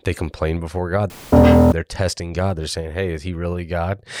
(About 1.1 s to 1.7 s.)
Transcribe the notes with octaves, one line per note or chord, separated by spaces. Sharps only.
E1